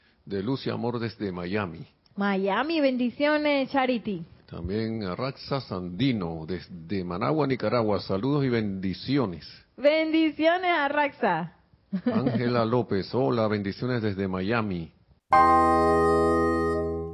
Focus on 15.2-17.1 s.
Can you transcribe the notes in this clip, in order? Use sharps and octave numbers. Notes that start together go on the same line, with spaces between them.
E2 D#5 G5 C6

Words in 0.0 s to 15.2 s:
de luz y amor desde Miami. Miami, bendiciones, Charity. También a Raxa Sandino desde Managua, Nicaragua. Saludos y bendiciones. Bendiciones a Raxa. Ángela López, hola, bendiciones desde Miami.